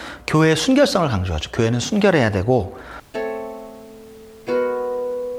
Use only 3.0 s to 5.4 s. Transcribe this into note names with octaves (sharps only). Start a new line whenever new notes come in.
A3 C4 A4 C#5
G#3 B3 F#4 A#4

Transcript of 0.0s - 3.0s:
교회의 순결성을 강조하죠. 교회는 순결해야 되고